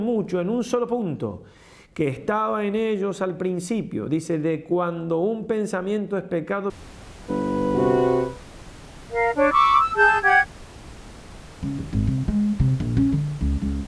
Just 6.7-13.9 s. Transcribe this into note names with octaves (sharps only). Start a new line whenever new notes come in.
G1 B4
C3 F#4
A#4 F5
D4 C#5
B5 C#6 D6 E6
E6
G#4 A5 E6 G6
G4 F#5 G#6
C#3
D#2
G#1
C3
G#3
C3
A#1
C#4
D3
C#2
C#2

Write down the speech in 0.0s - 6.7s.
mucho en un solo punto, que estaba en ellos al principio, dice, de cuando un pensamiento es pecado